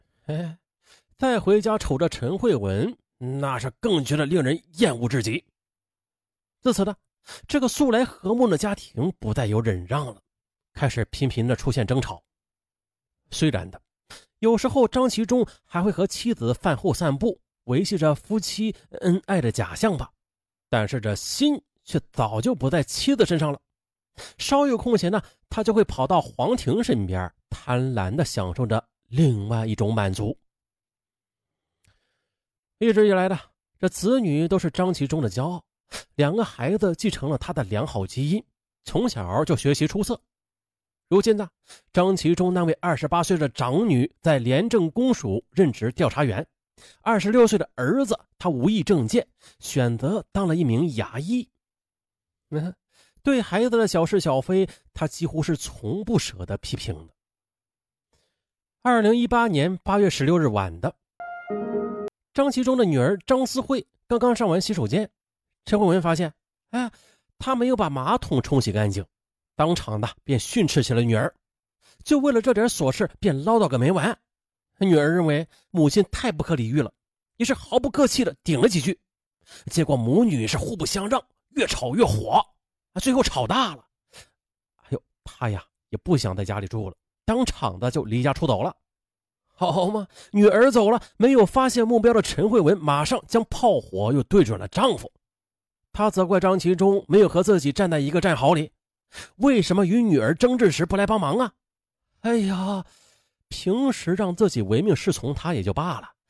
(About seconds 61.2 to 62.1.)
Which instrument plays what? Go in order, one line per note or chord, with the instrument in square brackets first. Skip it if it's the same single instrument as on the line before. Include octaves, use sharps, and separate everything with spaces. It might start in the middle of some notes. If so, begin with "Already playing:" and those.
Already playing: [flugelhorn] F5
[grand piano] G#3 [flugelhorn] D#5
[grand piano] A#3
G#3